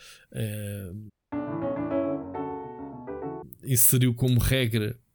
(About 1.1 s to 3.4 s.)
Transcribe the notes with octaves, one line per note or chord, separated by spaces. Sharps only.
B1 D4
A2 E3
B1 C#4
A2 E3 D4
F#1 C#4 E4
F#2 D3
F#1
F#2 D3 F#4 A4
C#2
B2
C#2
B2
D2 G4 B4
C#3 E3 F#4 A4